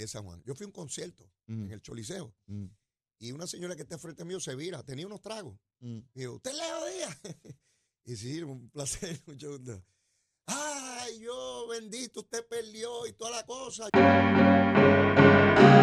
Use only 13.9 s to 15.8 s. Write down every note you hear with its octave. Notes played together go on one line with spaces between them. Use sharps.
G2 G3 A#3 C#4
G2 G3 A#3 C#4
G1 G2 D#3 G#3 C#4
G1 G2 D#3 G#3 C#4
C#2 C#3 G3 A#3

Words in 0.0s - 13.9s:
de San Juan. Yo fui a un concierto Mm, en el Choliseo mm, y una señora que está frente mío se vira, tenía unos tragos. mm. Y digo, ¿usted Leo Díaz? y sí, un placer, mucho gusto. Ay, yo bendito, usted perdió y toda la cosa.